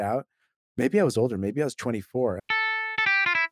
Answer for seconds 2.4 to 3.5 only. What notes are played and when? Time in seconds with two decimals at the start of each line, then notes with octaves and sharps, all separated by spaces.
2.50 A4
2.98 A4
3.06 G4
3.26 F4
3.35 E4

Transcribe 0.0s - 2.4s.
out. Maybe I was older, maybe I was 24.